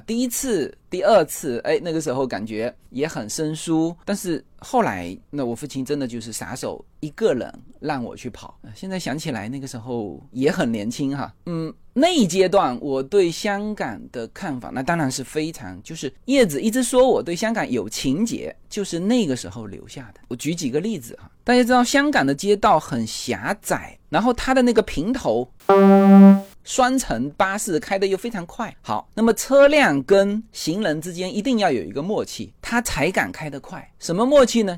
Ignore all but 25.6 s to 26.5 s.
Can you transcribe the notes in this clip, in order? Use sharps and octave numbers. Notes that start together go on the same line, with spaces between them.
G3